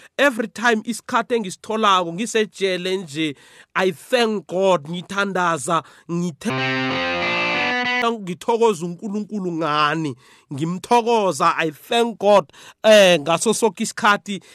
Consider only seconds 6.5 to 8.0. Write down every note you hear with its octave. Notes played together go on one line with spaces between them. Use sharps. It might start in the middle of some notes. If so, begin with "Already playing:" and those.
Already playing: C3
C4
F3
D4
B3
B3